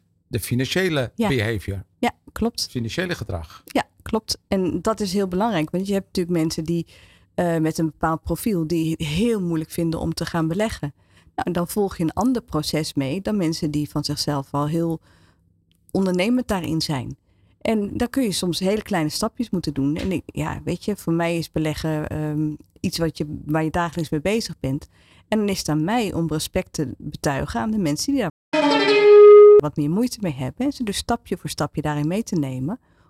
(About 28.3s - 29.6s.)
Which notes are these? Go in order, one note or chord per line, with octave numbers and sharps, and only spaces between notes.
D4
C#4
A4
G4
G#4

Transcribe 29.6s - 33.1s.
wat meer moeite mee hebben. En ze dus stapje voor stapje daarin mee te nemen.